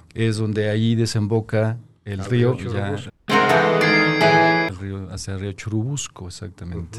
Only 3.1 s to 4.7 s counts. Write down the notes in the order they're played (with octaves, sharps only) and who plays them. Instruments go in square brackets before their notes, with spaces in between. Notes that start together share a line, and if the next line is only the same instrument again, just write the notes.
[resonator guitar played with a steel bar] C3 C4 A#4 [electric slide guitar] G#3 [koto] F#4 G5
[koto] E3 B3 C4 [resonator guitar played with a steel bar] A4
[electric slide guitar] D#3 [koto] D5 [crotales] G#6 C7 D7
[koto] A2 E4 B4 [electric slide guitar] E3 [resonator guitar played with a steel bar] G#4